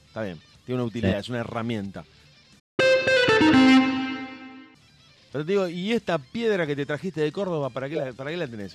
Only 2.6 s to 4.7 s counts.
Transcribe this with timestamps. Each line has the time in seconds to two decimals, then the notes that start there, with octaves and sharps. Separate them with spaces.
2.80 C5
3.08 C5
3.16 B4
3.29 A4
3.41 D#4
3.54 C4